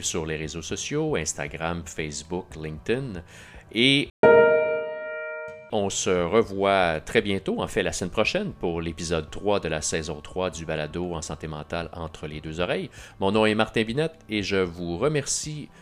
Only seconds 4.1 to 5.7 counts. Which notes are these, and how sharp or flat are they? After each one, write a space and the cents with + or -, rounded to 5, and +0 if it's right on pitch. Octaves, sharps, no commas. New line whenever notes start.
A#4 +0 D#5 +0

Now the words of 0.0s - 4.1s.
sur les réseaux sociaux, Instagram, Facebook, LinkedIn. Et